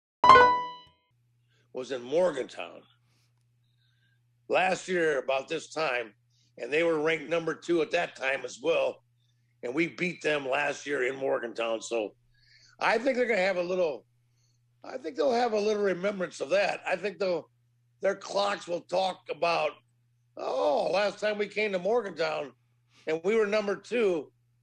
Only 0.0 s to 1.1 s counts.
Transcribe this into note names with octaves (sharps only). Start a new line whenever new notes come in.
B5
C6
B4
B5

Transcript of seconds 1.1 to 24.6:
was in Morgantown last year about this time, and they were ranked number two at that time as well. And we beat them last year in Morgantown. So I think they're going to have a little. I think they'll have a little remembrance of that. I think they'll their clocks will talk about. Oh, last time we came to Morgantown, and we were number two.